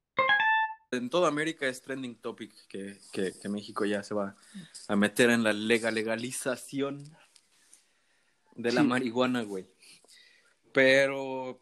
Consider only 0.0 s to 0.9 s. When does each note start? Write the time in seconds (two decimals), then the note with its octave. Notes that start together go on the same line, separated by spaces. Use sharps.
0.19 C5
0.29 G#5
0.40 A5